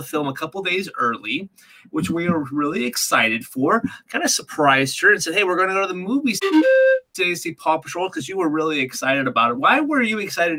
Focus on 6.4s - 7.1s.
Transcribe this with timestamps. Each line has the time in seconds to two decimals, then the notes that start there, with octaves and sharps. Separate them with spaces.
6.42 G4
6.52 D#4
6.62 C5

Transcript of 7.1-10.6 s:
today to see Paw Patrol because you were really excited about it." Why were you excited